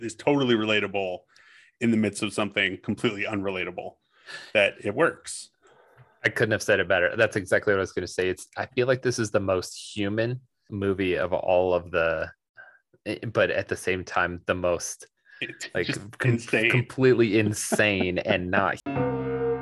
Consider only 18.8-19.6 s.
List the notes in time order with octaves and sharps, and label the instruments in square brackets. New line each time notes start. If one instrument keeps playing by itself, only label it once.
[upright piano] C#3
[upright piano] C2 C3 [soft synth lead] B4
[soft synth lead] A#4
A#4
A#4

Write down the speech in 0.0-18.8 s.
is totally relatable in the midst of something completely unrelatable that it works. I couldn't have said it better. That's exactly what I was going to say. It's I feel like this is the most human movie of all of the, eh, but at the same time the most like com- insane. completely insane and not